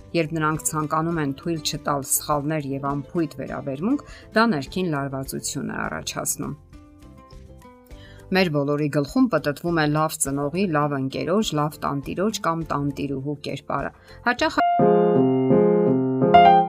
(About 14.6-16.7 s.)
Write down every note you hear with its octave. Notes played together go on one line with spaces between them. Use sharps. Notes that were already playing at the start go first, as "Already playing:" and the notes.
Already playing: F5
F3 G#3
C3
F3 G#3
C3
F3 G#3
F5
G5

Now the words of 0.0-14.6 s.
Երբ նրանք ցանկանում են թույլ չտալ սխալներ եւ անփույթ վերաբերմունք, դա ներքին լարվածություն է առաջացնում։ Մեր բոլորի գլխում պատտվում է լավ ծնողի, լավ ընկերոջ, լավ տանտիրոջ կամ տանտիրուհու կերպարը։ Հաճախ